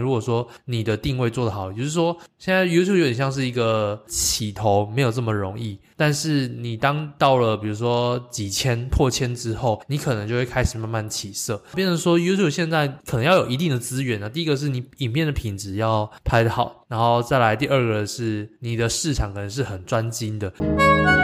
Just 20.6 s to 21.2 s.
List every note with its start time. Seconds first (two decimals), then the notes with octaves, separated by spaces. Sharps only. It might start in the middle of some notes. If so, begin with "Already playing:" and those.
Already playing: D#2 D#3 G#3
20.78 C#5
21.06 C#4 F#4 C#5 F#5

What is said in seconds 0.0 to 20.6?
如果说你的定位做得好，也就是说现在 YouTube 有点像是一个起头，没有这么容易。但是你当到了比如说几千破千之后，你可能就会开始慢慢起色，变成说 YouTube 现在可能要有一定的资源啊。第一个是你影片的品质要拍得好，然后再来第二个是你的市场可能是很专精的。